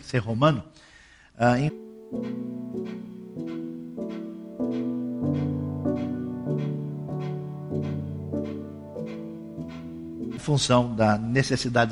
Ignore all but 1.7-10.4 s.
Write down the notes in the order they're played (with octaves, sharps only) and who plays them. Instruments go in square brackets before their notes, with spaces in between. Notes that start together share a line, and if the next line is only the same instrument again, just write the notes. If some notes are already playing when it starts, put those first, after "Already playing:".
Already playing: [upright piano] A3 F#4 A4
B2 F#3 A3 F#4 B4
F#3 A3 F#4
E3 B3 E4
F#3 A3 E4 D5
B2 B3 E4 A4 D5
F#2 D3 B3 D4
B2 F#3 D4 F#4
D3 F#3 A3
D3 F#3 D4 F#4
F#2 D3 F#3 A3
A3 D4 F#4 A4 D5
E3 A3 E4 B4 D5
E2 E3 B3 E4
B2 A3 F#4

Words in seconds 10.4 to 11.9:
função da necessidade